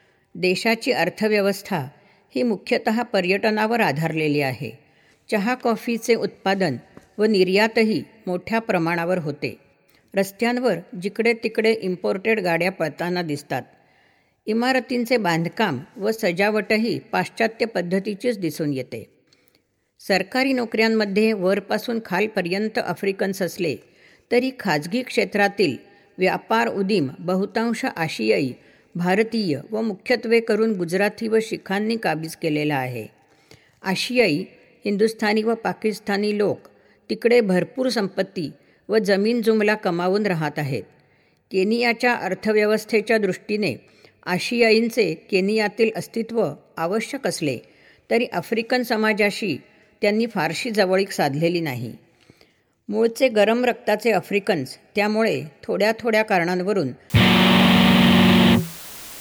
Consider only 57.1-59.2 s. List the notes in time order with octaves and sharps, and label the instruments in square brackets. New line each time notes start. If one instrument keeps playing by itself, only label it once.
[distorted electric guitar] A#2 F#3